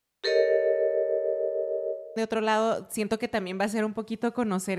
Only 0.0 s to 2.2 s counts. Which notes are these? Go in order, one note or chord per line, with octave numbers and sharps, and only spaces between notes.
G4 A4 A#4 C#5 D#5